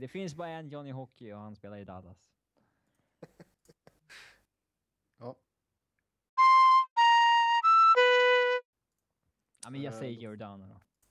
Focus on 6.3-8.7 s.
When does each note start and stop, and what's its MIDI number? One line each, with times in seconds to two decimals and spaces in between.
6.38 6.78 84
6.97 7.59 82
7.63 7.95 88
7.96 8.56 71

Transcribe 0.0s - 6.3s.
det finns bara en Johnny Hockey och han spelar i Dallas. Ja,